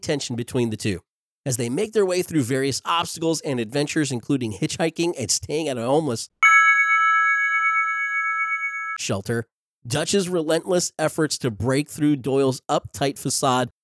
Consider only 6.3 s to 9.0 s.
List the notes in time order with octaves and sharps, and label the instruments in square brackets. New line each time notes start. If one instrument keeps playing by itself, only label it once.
[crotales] E6 G#6 [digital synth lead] C#7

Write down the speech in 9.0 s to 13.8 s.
shelter, Dutch's relentless efforts to break through Doyle's uptight facade